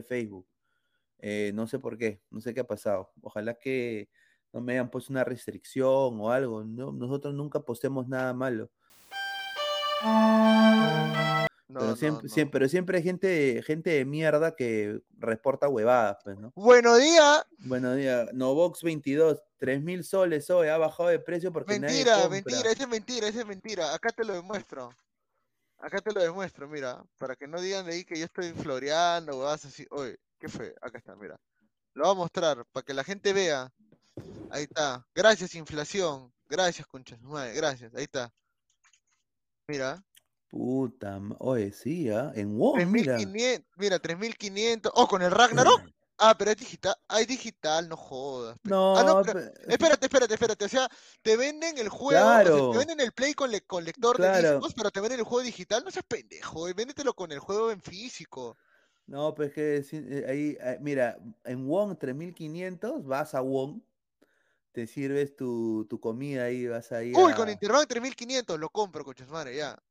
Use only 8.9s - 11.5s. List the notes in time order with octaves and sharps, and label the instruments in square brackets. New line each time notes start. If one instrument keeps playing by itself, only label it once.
[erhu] G5
D5
[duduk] A3 [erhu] A5
[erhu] G5
[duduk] D#3
[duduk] D#3 [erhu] E5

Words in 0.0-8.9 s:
Facebook. Eh, no sé por qué, no sé qué ha pasado. Ojalá que no me hayan puesto una restricción o algo. ¿no? Nosotros nunca postemos nada malo.